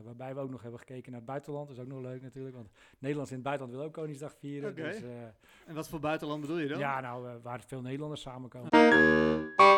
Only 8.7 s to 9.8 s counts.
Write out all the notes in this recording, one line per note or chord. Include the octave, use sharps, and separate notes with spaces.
A#3 D#4
D#2 G#6
G3 C#6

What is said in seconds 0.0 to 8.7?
Waarbij we ook nog hebben gekeken naar het buitenland. Dat is ook nog leuk natuurlijk, want Nederlands in het buitenland wil ook Koningsdag vieren. Okay. Dus, uh, en wat voor buitenland bedoel je dan? Ja, nou, waar veel Nederlanders samenkomen.